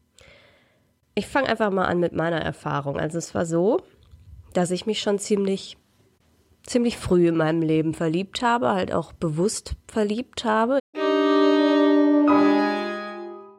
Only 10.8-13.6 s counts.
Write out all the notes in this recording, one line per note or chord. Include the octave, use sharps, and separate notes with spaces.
D4 D#4 G4 D6
G#3 F4 G4 G#5 B5 D#6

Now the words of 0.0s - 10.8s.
ich fange einfach mal an mit meiner Erfahrung. Also es war so, dass ich mich schon ziemlich ziemlich früh in meinem Leben verliebt habe, halt auch bewusst verliebt habe.